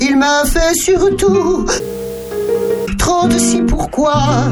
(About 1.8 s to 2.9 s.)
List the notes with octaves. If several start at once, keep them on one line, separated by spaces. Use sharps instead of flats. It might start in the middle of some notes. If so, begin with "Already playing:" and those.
Already playing: C2 G#4 A#4
G#4
A#4
G#4
A#4